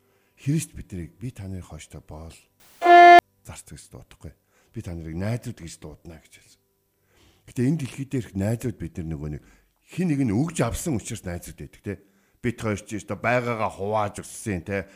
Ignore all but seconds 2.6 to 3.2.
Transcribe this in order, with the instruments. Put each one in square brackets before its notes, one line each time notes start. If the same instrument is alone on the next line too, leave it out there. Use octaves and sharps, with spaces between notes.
[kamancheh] F4